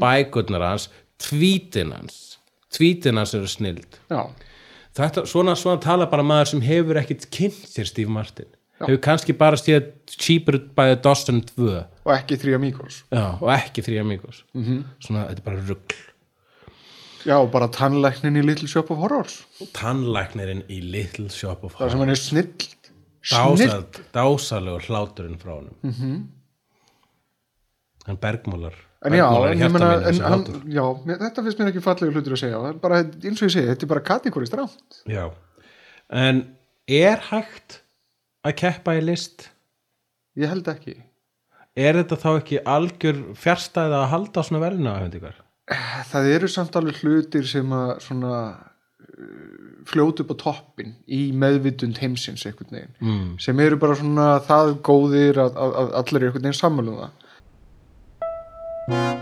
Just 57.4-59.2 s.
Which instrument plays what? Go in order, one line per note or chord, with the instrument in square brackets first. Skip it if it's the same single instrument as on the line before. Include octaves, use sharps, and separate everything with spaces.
[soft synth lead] E5
[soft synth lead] B2 [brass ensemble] B3 C#4 F4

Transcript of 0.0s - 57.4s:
bækurnar hans tweetin hans. Tweetin hans eru snild Já, Þetta, svona, svona tala bara maður sem hefur ekkit kynnt sér Steve Martin hefur kannski bara séð Cheaper by a Dozen 2 og ekki Three Amigos Já, og ekki Three Amigos Mhm. -hmm. svona, þetta er bara rugl. Já, og bara tannlæknin í Little Shop of Horrors. Tannlæknirinn í Little Shop of Það sem Horrors hann er snill Snill Dásal, dásalegur hláturinn frá honum. Mm -hmm. hann bergmólar En já, bergmálar en, ég hann, mér- þetta finnst mér ekki fallegu hlutur að segja. Bara, eins og ég segi, þetta er bara kategórist rámt já, en er hægt að keppa í list Ég held ekki er þetta þá ekki algjör fjärstæða að halda svona velina hefndikar? Það eru samt alveg hlutir sem að svona uh, fljótu upp á toppin í meðvitund heimsins einhvern veginn mm. sem eru bara svona það góðir að, að, að allir eru einhvern veginn sammálum það